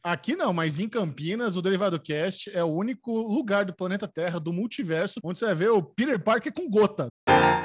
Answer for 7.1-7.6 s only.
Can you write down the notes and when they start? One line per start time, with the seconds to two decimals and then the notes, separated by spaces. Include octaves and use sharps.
7.27 F2 D3 F3 A#3 G5
7.43 A#5